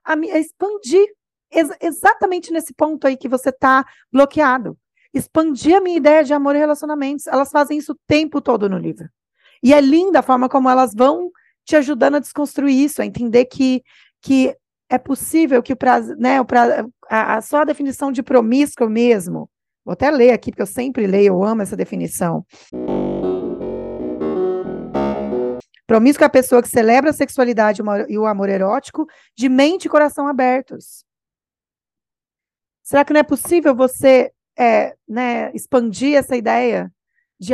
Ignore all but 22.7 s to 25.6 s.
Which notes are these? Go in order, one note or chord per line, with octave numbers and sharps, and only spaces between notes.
B1
G1
F#2
A#1
F#1
B1
D#2
F#3
E1
C#2
C#2
B2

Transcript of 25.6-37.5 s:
Promíscuo é a pessoa que celebra a sexualidade e o amor erótico de mente e coração abertos. Será que não é possível você é, né, expandir essa ideia de